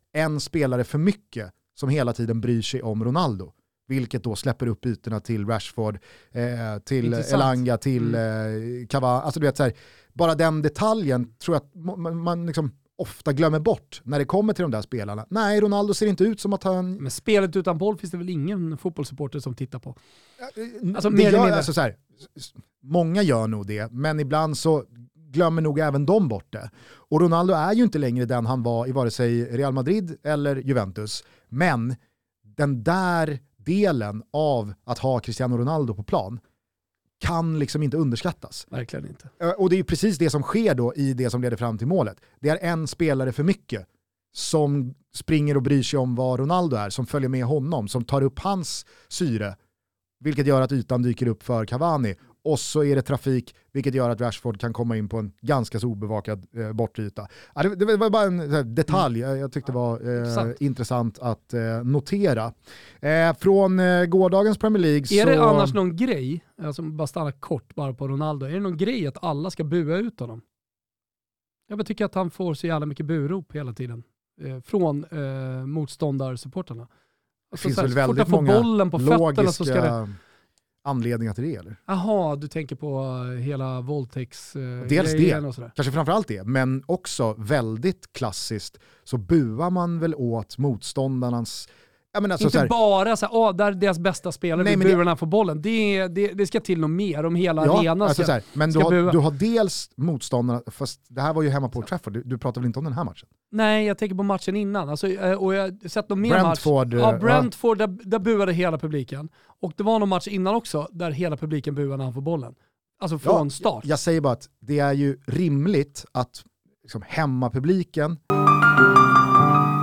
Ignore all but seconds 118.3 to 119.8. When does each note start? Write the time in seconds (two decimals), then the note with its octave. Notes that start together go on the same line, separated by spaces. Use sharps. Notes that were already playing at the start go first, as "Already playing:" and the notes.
Already playing: D3 G3 D#6
118.47 D6
118.62 F6
118.77 C3 G3 F6
118.96 D6
119.15 D6
119.35 D3 G3 D6
119.54 D#6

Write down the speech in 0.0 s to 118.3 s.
en spelare för mycket som hela tiden bryr sig om Ronaldo. Vilket då släpper upp ytorna till Rashford, eh, till Intressant. Elanga, till eh, Cavani. Alltså du vet så här, bara den detaljen tror jag att ma- man, man liksom ofta glömmer bort när det kommer till de där spelarna. Nej, Ronaldo ser inte ut som att han... Men spelet utan boll finns det väl ingen fotbollssupporter som tittar på? Alltså, det mer gör, alltså så här, många gör nog det, men ibland så glömmer nog även de bort det. Och Ronaldo är ju inte längre den han var i vare sig Real Madrid eller Juventus. Men den där delen av att ha Cristiano Ronaldo på plan kan liksom inte underskattas. Verkligen inte. Eh, Och det är ju precis det som sker då i det som leder fram till målet. Det är en spelare för mycket som springer och bryr sig om vad Ronaldo är, som följer med honom, som tar upp hans syre, vilket gör att ytan dyker upp för Cavani. Och så är det trafik, vilket gör att Rashford kan komma in på en ganska så obevakad eh, bortyta. Ja, det, det var bara en här, detalj jag, jag tyckte var eh, Intressant. intressant att eh, notera. Eh, från eh, gårdagens Premier League Är så... det annars någon grej, alltså bara stanna kort bara på Ronaldo, är det någon grej att alla ska bua ut honom? Jag tycker att han får så jävla mycket burop hela tiden. Eh, från eh, motståndarsupportrarna. Det Alltså, finns så väl så fort väldigt jag får många bollen på fötterna så ska det... anledningar till det eller? Jaha, du tänker på eh, hela våldtäkts... Eh, Dels grejen det, och sådär. kanske framförallt det, men också väldigt klassiskt så buar man väl åt motståndarnas... Jag menar, alltså, Inte så här, bara såhär, åh, där är deras bästa spelare, Nej, vi men det- burar när han får bollen. Det, det, det ska till något mer om hela ja, arenan alltså, ska, så här, men du har, du har dels motståndarna, fast det här var ju hemma på Trafford, du, du pratar väl inte om den här matchen? Nej, jag tänker på matchen innan. Alltså, eh, och jag har sett någon mer Brentford, match. Ja, eh, Brentford, där, där buade hela publiken. Och det var någon match innan också, där hela publiken buade när han får bollen. Alltså från Ja, start. Jag säger bara att det är ju rimligt att liksom, hemmapubliken,